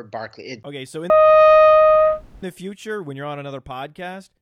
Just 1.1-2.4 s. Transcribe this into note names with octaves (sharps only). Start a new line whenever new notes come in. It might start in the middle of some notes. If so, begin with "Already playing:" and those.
Already playing: D#5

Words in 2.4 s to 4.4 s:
the future, when you're on another podcast,